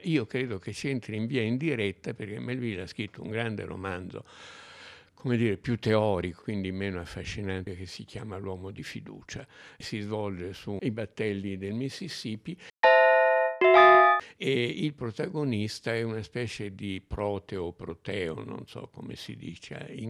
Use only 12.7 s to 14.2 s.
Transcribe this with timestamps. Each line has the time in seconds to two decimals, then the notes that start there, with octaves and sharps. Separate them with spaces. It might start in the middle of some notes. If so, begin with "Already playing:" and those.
12.83 C5 E5 A5 A#6
13.61 F#4 E5
13.74 F5 G#5 D#6 A6